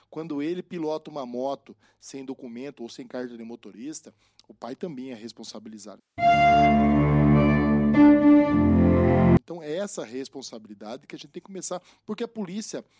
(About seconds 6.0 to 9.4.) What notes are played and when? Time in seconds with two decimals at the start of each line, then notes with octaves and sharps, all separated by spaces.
6.21 D2 D3 A3 F5
7.36 D5
7.93 D4
8.21 D4
8.50 F2 C3 A3
9.07 F4